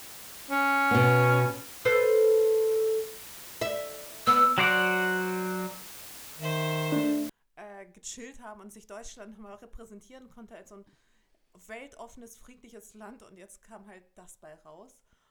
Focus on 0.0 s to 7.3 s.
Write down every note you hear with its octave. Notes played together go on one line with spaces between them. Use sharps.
C#4
B2 B3
A4 B4 C5
E5
B3 E6
F#3 F#4 C5 D5 F#5
D#3 C5 E5
A3 D4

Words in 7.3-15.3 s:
äh, gechillt haben und sich Deutschland mal repräsentieren konnte als so ein weltoffenes, friedliches Land und jetzt kam halt das bei raus.